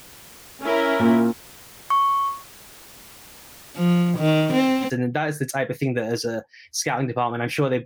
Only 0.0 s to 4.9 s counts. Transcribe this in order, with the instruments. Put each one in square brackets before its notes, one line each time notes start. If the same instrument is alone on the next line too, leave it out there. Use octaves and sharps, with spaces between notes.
[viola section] C#4 E4 A#4
[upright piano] A#2
[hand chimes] C#6
[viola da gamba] F3
D#3
C4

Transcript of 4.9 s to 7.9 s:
And that is the type of thing that, as a scouting department, I'm sure they'd